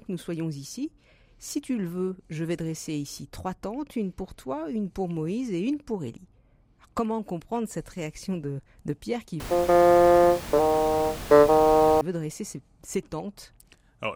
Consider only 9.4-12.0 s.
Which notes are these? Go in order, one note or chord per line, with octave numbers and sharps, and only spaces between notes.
F3
F3
D3
D#3
D3
D#3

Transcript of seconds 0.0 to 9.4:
que nous soyons ici. Si tu le veux, je vais dresser ici trois tentes, une pour toi, une pour Moïse et une pour Élie. Comment comprendre cette réaction de, Pierre qui